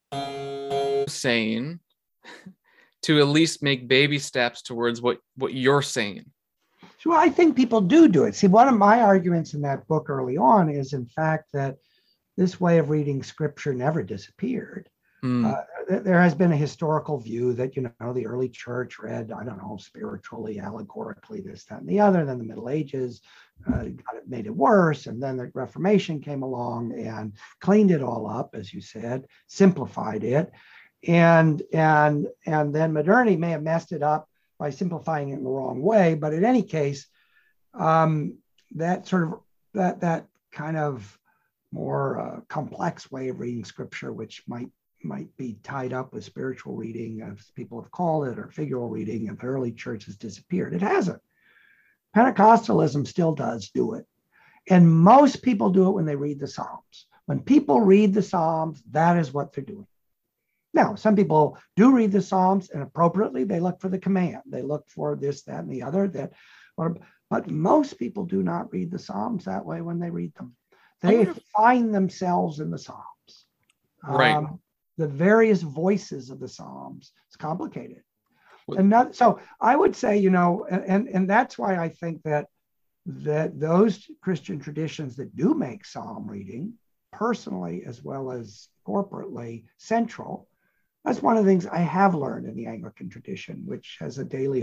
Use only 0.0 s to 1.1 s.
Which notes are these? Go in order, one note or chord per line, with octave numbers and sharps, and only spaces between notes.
C#3
C#3